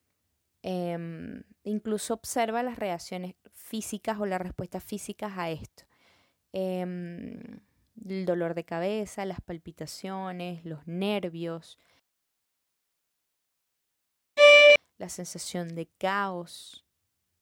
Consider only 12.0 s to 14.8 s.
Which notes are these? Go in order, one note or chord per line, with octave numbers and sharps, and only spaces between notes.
D5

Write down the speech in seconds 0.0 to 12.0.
em, incluso observa las reacciones físicas o las respuestas físicas a esto. Em, el dolor de cabeza, las palpitaciones, los nervios,